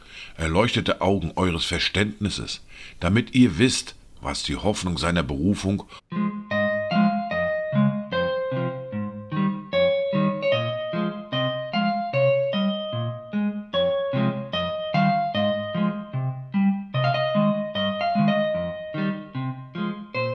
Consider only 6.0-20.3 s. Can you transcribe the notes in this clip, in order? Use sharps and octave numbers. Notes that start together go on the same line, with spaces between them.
F3 G#3
G#2 D#5
F3 G#3 F5
F2 D#5
C#3 G#3
F2 C5
C3
F3
G#2
D#3 G3
F2 C#5
D#3 G3
C#5
A#2 D#5
F3 G#3
C3 D#5
F3 G#3 F5
C3 C#5
G3 D#5
A#2
G#3
F2 C#5
C3 F3 G#3
F2 D#5
D#3 G3 F5
G#2 D#5
F3 G#3
C3
G3
C3 D#5
F5
D#5
D#3 G#3
G2 D#5
F5
D#3 G#3
D#5
F2
D#3 G3
C3
F3 G#3
A#2 C5